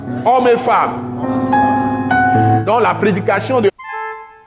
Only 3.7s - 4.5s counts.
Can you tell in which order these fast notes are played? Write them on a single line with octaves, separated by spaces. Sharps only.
C6 A5 G#5 A4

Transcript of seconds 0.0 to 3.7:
hommes et femmes, dans la prédication de